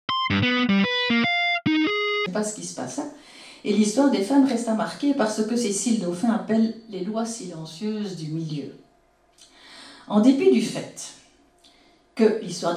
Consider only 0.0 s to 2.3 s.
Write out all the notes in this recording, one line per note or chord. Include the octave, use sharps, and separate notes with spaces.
C6
G2
B3
G3
B4
A#3
F5
D#4
G#4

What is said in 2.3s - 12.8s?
pas ce qui se passa. Et l'histoire des femmes resta marquée par ce que Cécile Dauphin appelle les lois silencieuses du milieu. En dépit du fait que l'histoire